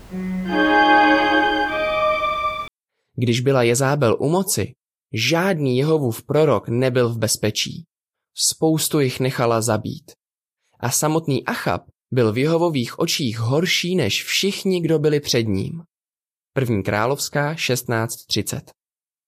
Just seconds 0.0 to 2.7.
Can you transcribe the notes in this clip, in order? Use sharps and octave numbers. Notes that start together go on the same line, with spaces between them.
F#3
D#4 F4 G#4 C#5 G6
D#5 D6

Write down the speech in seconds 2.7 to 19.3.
Když byla Jezábel u moci, žádný Jehovův prorok nebyl v bezpečí. Spoustu jich nechala zabít. A samotný Achab byl v Jehovových očích horší než všichni, kdo byli před ním. První královská 16.30